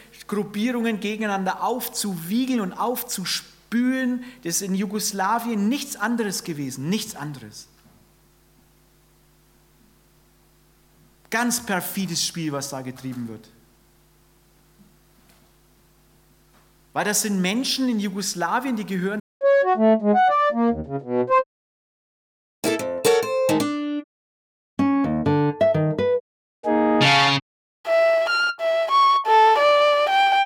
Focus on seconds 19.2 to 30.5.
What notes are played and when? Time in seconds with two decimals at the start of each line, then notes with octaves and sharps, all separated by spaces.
19.44 C#5
19.64 F#4
19.77 A3
20.02 G#3
20.14 F#5
20.29 D5
20.53 A#3
20.70 D#2
20.87 C#3
21.02 B2
21.30 C5
22.64 A#3 E4 G#4 A4
22.79 F2
23.05 A4 A#4 C#5 F#5
23.22 C5
23.49 D#3 G#3 A3 D#4
23.60 D4
24.79 C#4
25.04 D#2
25.26 D3
25.61 E5
25.74 D#3
25.98 B4
26.65 A#3 D#4 G#4
27.02 C#3 F5 A5 F6
27.87 E5
28.30 F6
28.61 E5
28.91 C#6
29.27 A4
29.58 D5
30.09 G5